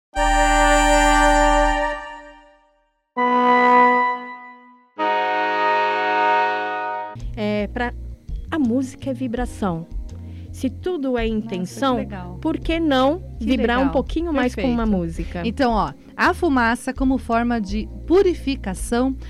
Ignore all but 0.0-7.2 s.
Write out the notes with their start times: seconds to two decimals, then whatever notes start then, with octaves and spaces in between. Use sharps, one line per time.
0.16 D#1 D4 D5 G5 A#5
3.18 B3 B5
4.99 G#2 D#4 F#4